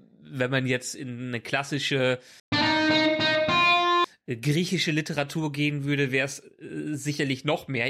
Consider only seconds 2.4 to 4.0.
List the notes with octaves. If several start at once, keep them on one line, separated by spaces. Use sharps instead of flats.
D4
D#4
D#4
D#4
F4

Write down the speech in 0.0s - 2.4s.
wenn man jetzt in eine klassische